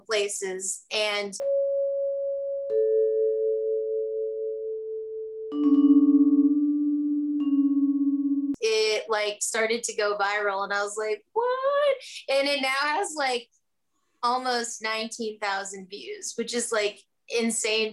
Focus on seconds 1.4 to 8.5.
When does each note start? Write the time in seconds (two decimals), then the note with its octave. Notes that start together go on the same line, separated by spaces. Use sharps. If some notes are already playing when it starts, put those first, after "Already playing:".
Already playing: C#5
2.70 A4
5.52 D4
5.64 C#4
5.74 D4
7.40 C#4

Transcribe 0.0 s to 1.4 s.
places, and